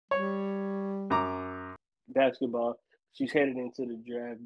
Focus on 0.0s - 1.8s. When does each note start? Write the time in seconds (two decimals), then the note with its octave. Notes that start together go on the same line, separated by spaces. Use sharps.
0.11 G3 C#5
1.10 F#2 A#5 D6